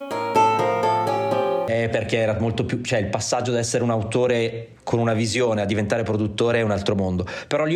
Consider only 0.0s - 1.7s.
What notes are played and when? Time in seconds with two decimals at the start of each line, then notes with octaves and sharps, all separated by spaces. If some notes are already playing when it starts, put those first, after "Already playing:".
Already playing: C#4
0.11 A2 A#4
0.35 A2 A4
0.59 F3 A#4
0.83 A2 A4
1.07 C#4 G4
1.31 F3 G4